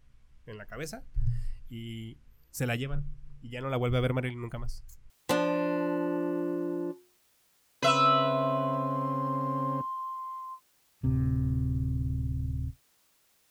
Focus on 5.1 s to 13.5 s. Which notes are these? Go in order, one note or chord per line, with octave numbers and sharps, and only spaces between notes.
F3 D4
C#3 C4 B4 E5 C6
D1 C3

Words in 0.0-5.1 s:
en la cabeza y se la llevan y ya no la vuelve a ver Marilyn nunca más.